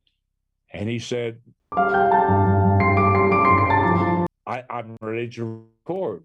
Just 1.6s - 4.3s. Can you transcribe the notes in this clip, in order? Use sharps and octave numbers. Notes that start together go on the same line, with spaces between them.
D6
G3 F5 F6
G3 G5 G6
G3 A5 A6
G2
G2
G2
G2 C6 C7
G3 D6 D7
G3 C6 C7
G3 D6 D7
C6 C7
G2
C6 C7
G2 A5 A6
F3 A5 A6
F3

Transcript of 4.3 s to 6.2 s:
I, am ready to record.